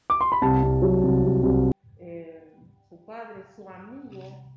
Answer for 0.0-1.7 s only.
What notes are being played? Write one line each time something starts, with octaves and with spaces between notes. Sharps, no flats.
D6
C6
B5
C2 A5
C2
F#3
C2
C2
C2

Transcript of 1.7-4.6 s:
eh, su padre, su amigo,